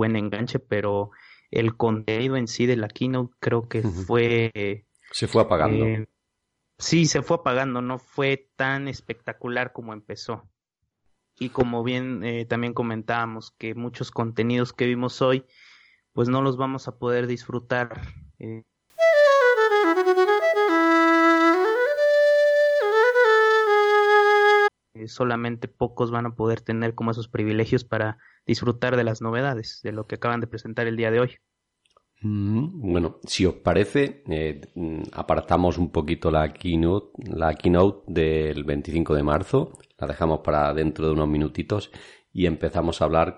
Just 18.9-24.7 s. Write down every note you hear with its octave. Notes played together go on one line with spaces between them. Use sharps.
E5
D5
C#5
B4
A4
G#4
E4
F#4
F#4
F#4
G#4
E5
G#4
E4
F#4
A4
B4
D5
D5
G#4
A4
B4
B4
A4
G#4